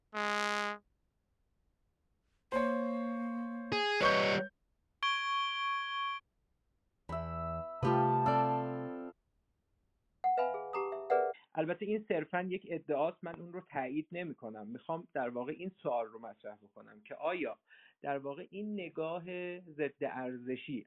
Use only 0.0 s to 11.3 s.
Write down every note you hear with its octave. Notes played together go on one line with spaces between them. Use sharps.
G#3
A#3 C5 C#5
G#4
G3 B4 C#5 D#5 C#6 G6
C#6 G#6 D7 G7
E2 E5 B5
C3 F3 G3 A3 F4 G4 B4 A5
C4 A4 D5 F5
F#5
B4 E5 F5 G#5 B5
G#4
G4 A5 A#5 D6 D#6
E5
G#4 A#4 B4 D5 E5 F#5